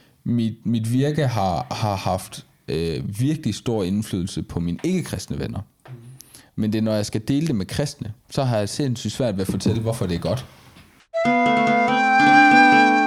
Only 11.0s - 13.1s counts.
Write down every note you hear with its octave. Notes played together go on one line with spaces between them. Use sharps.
E5
B3 F5
A3
A3
B3
C4 G5
D4
C4
D4
B3
A3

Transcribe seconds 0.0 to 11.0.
mit, mit virke har, har haft øh, virkelig stor indflydelse på mine ikke-kristne venner. Men det er, når jeg skal dele det med kristne, så har jeg sindssygt svært ved at fortælle, hvorfor det er godt.